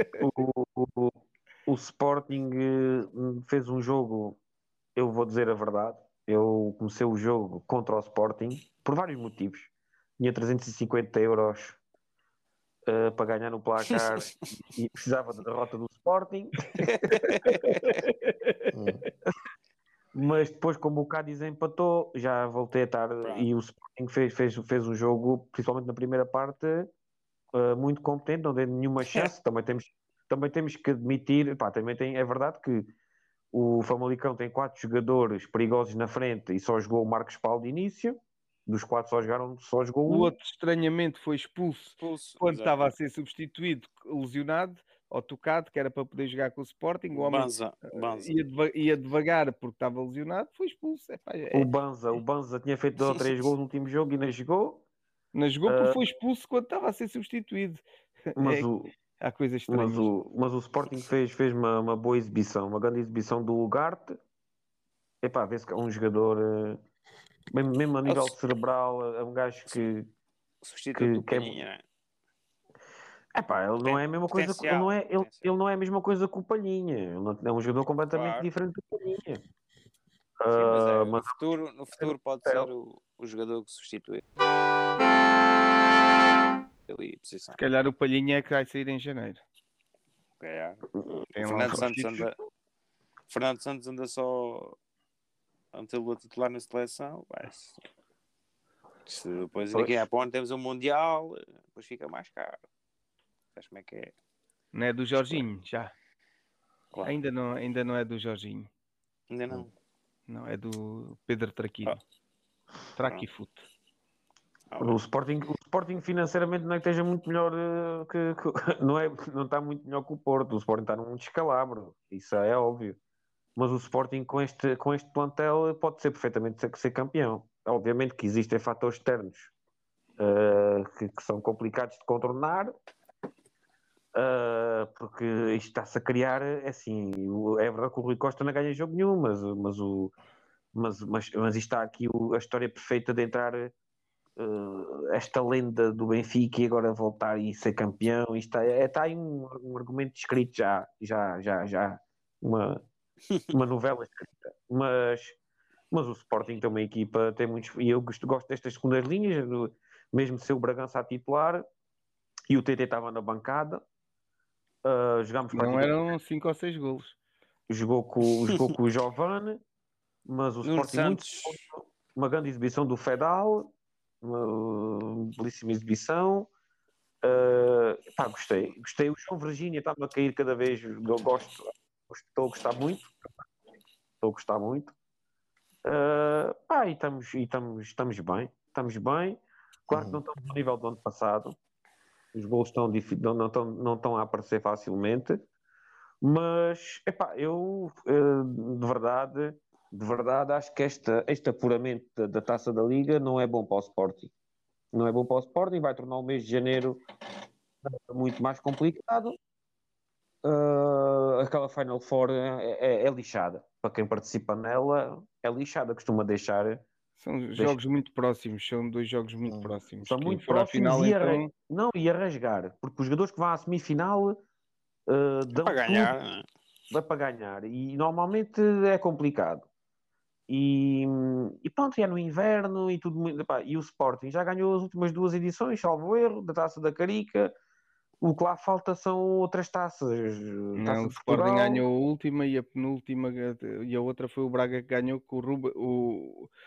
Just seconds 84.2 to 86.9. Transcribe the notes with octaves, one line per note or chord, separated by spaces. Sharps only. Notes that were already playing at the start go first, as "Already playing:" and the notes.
D3 G4 B4
G3 A3 C4 F4 A4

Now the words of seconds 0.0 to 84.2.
o, o, o Sporting eh, fez um jogo, eu vou dizer a verdade, eu comecei o jogo contra o Sporting por vários motivos. Tinha 350 euros eh, para ganhar no placar e precisava da derrota do Sporting. Mas depois, como o Cádiz empatou, já voltei a estar. E o Sporting fez, fez, fez um jogo, principalmente na primeira parte, eh, muito competente, não deu nenhuma chance. também, temos, também temos que admitir, pá, também tem, é verdade que o Famalicão tem quatro jogadores perigosos na frente e só jogou o Marcos Paulo de início. Dos quatro só jogaram, só jogou O um. outro, estranhamente, foi expulso Expulso, quando estava a ser substituído, lesionado ou tocado, que era para poder jogar com o Sporting. O homem Banza, eh, Banza. Ia, deva- ia devagar porque estava lesionado, foi expulso. Epá, é- O Banza, o Banza tinha feito dois ou três gols no último jogo e ainda jogou. Não jogou porque Ah. foi expulso quando estava a ser substituído. Mas É- o, Há coisas estranhas. mas o, mas o Sporting fez, fez uma, uma boa exibição, uma grande exibição do Ugarte. Epá, vê-se que é um jogador, eh, mesmo, mesmo a nível cerebral, é um gajo que, Substituto do que é- Palhinha. né? epá, ele não é a mesma coisa, que- ele não é, ele, ele não é a mesma coisa que o Palhinha. Ele é um jogador completamente Claro. diferente do Palhinha. Sim, mas, é, Ah, no, mas futuro, no futuro pode ser o, o jogador que substitui